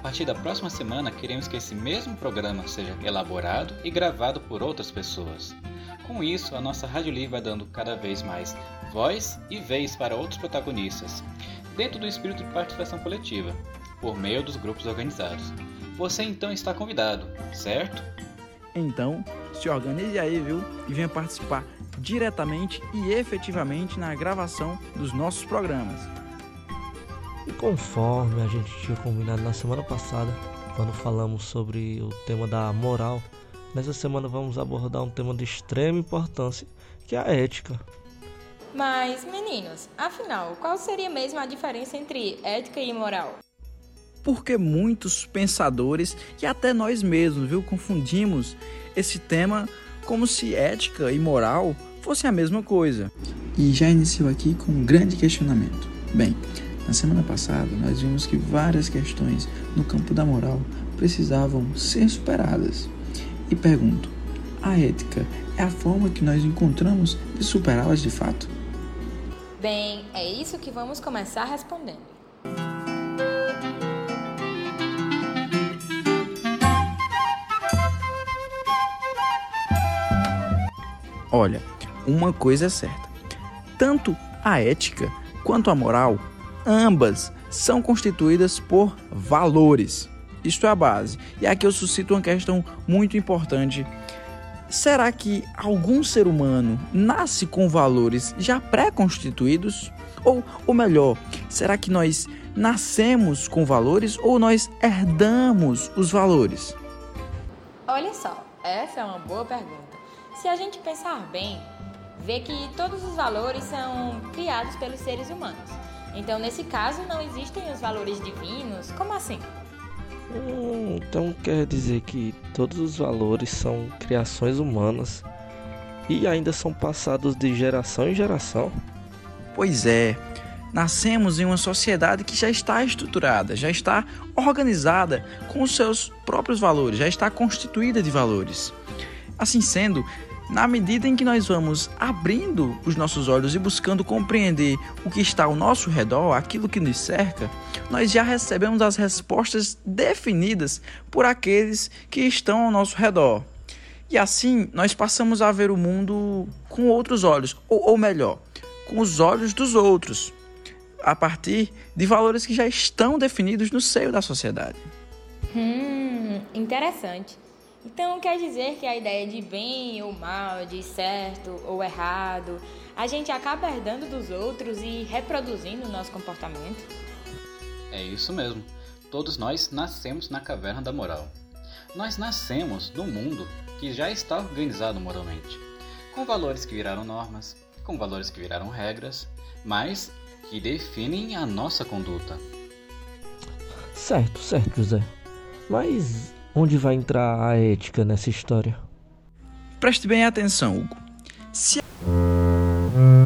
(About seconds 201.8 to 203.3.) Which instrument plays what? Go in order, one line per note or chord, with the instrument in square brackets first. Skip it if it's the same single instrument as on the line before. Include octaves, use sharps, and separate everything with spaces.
[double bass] F2
C3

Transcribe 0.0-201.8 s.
partir da próxima semana, queremos que esse mesmo programa seja elaborado e gravado por outras pessoas. Com isso, a nossa Rádio Livre vai dando cada vez mais voz e vez para outros protagonistas, dentro do espírito de participação coletiva, por meio dos grupos organizados. Você então está convidado, certo? Então, se organize aí, viu? E venha participar diretamente e efetivamente na gravação dos nossos programas. E conforme a gente tinha combinado na semana passada, quando falamos sobre o tema da moral, nessa semana vamos abordar um tema de extrema importância, que é a ética. Mas, meninos, afinal, qual seria mesmo a diferença entre ética e moral? Porque muitos pensadores e até nós mesmos, viu, confundimos esse tema como se ética e moral fossem a mesma coisa. E já iniciou aqui com um grande questionamento. Bem, na semana passada, nós vimos que várias questões no campo da moral precisavam ser superadas. E pergunto: a ética é a forma que nós encontramos de superá-las de fato? Bem, é isso que vamos começar respondendo. Olha, uma coisa é certa: tanto a ética quanto a moral ambas são constituídas por valores. Isto é a base. E aqui eu suscito uma questão muito importante. Será que algum ser humano nasce com valores já pré-constituídos? Ou, ou melhor, será que nós nascemos com valores ou nós herdamos os valores? Olha só, essa é uma boa pergunta. Se a gente pensar bem, vê que todos os valores são criados pelos seres humanos. Então, nesse caso, não existem os valores divinos? Como assim? Hum, então quer dizer que todos os valores são criações humanas e ainda são passados de geração em geração? Pois é. Nascemos em uma sociedade que já está estruturada, já está organizada com os seus próprios valores, já está constituída de valores. Assim sendo, na medida em que nós vamos abrindo os nossos olhos e buscando compreender o que está ao nosso redor, aquilo que nos cerca, nós já recebemos as respostas definidas por aqueles que estão ao nosso redor. E assim nós passamos a ver o mundo com outros olhos, ou, ou melhor, com os olhos dos outros, a partir de valores que já estão definidos no seio da sociedade. Hum, interessante. Então quer dizer que a ideia de bem ou mal, de certo ou errado, a gente acaba herdando dos outros e reproduzindo o nosso comportamento? É isso mesmo. Todos nós nascemos na caverna da moral. Nós nascemos num mundo que já está organizado moralmente, com valores que viraram normas, com valores que viraram regras, mas que definem a nossa conduta. Certo, certo, José. Mas Onde vai entrar a ética nessa história? Preste bem atenção, Hugo. Se